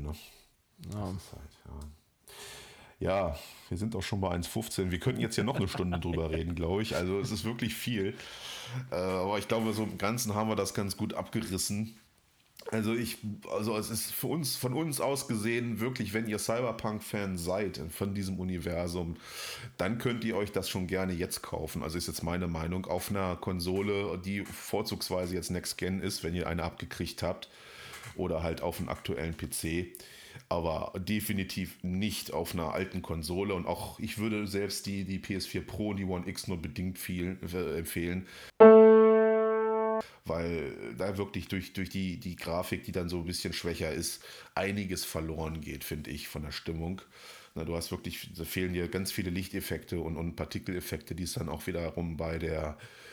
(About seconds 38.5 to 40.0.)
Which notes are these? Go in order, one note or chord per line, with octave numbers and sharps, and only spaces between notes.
A3 A4